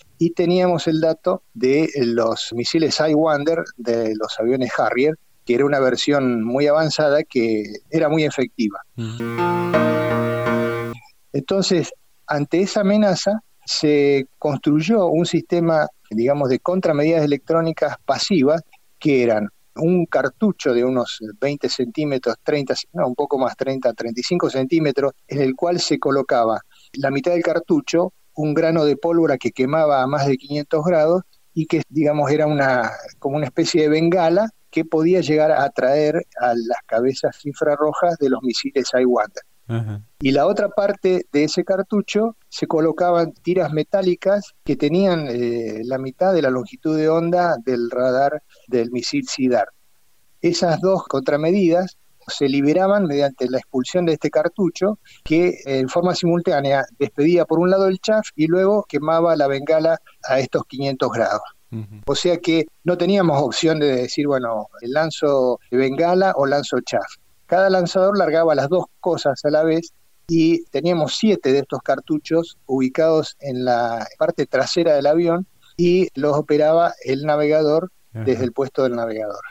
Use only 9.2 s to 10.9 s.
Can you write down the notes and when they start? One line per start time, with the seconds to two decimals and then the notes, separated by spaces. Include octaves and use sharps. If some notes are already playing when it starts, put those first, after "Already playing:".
Already playing: A#2
9.38 F3
9.73 A#2 D#4
10.10 A#2
10.46 A#2